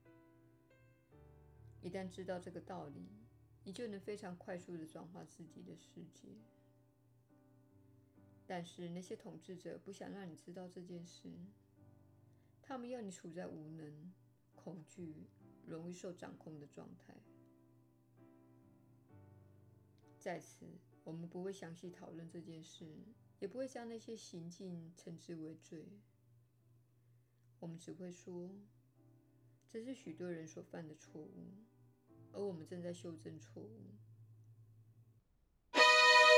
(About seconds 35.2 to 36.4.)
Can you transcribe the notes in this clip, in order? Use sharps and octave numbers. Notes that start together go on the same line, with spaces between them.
B4 D#5